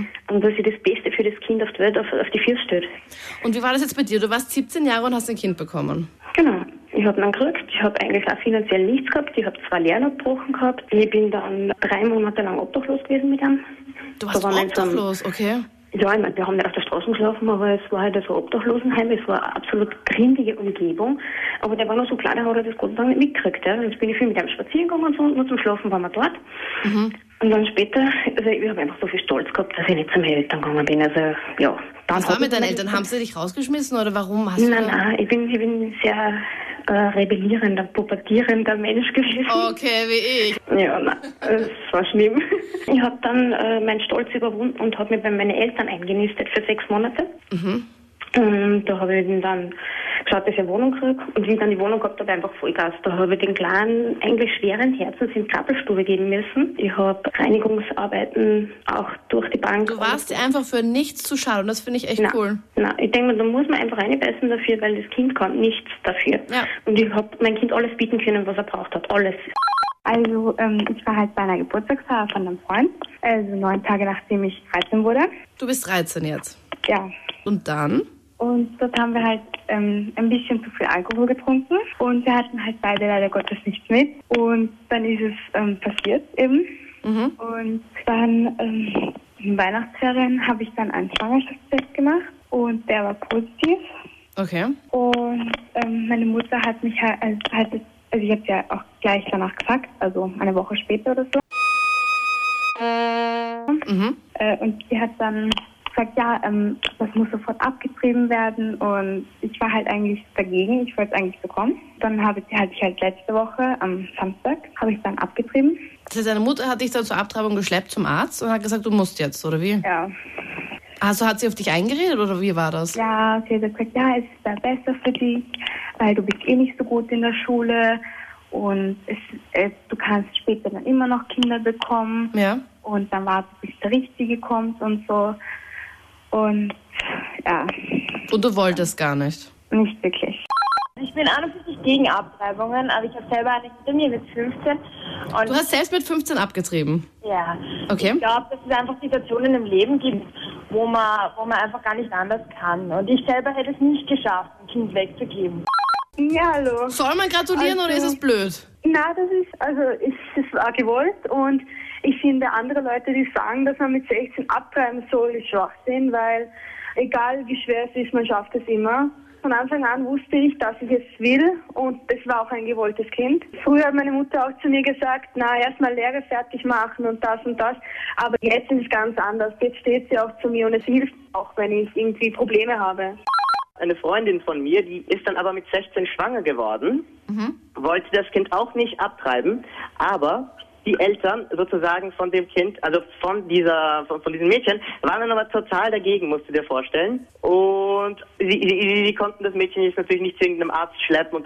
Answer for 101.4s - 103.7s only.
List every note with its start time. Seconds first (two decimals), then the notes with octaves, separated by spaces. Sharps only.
101.54 D#6
102.78 A#3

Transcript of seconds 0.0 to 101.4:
Und dass sie das Beste für das Kind auf die Welt auf, auf die Füße stellt. Und wie war das jetzt bei dir? Du warst 17 Jahre und hast ein Kind bekommen. Genau. Ich habe ihn gekriegt. Ich habe eigentlich auch finanziell nichts gehabt. Ich habe zwei Lehren abgebrochen gehabt. Ich bin dann drei Monate lang obdachlos gewesen mit ihm. Du warst einem- obdachlos, okay? Ja, ich meine, wir haben nicht auf der Straße geschlafen, aber es war halt so ein Obdachlosenheim, es war eine absolut grindige Umgebung. Aber der war noch so klein, der hat er das Gott sei Dank nicht mitgekriegt. Ja. Jetzt bin ich viel mit ihm spazieren gegangen und so, und nur zum Schlafen waren wir dort. Mhm. Und dann später, also ich habe einfach so viel Stolz gehabt, dass ich nicht zu meinen Eltern gegangen bin. Also, ja. Dann Was war mit deinen Eltern? Haben sie dich rausgeschmissen oder warum hast du... Nein, nein, ich bin, ich bin sehr äh, rebellierender, pubertierender Mensch gewesen. Okay, wie ich. Ja, nein, es war schlimm. Ich habe dann äh, meinen Stolz überwunden und habe mich bei meinen Eltern eingenistet für sechs Monate. Und da habe ich dann geschaut, dass ich eine Wohnung kriege. Und wie ich dann die Wohnung gehabt habe, einfach Vollgas. Da habe ich den Kleinen eigentlich schweren Herzens in die Krabbelstube geben müssen. Ich habe Reinigungsarbeiten auch durch die Bank. Du warst einfach für nichts zu schade und das finde ich echt na, cool. Na, ich denke mir, da muss man einfach reinbeißen dafür, weil das Kind kann nichts dafür. Ja. Und ich habe mein Kind alles bieten können, was er braucht hat. Alles. Also ähm, ich war halt bei einer Geburtstagsfeier von einem Freund, also neun Tage nachdem ich 13 wurde. Du bist 13 jetzt. Ja. Und dann? Und dort haben wir halt ähm, ein bisschen zu viel Alkohol getrunken und wir hatten halt beide leider Gottes nichts mit. Und dann ist es ähm, passiert eben. Mhm. Und dann ähm, in Weihnachtsferien habe ich dann einen Schwangerschaftstest gemacht und der war positiv. Okay. Und ähm, meine Mutter hat mich halt, also, halt also ich habe ja auch gleich danach gesagt, also eine Woche später oder so.